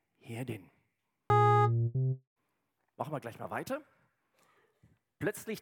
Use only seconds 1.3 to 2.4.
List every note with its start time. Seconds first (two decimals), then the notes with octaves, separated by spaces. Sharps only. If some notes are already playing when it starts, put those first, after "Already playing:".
Already playing: A#2 G#4
1.95 C3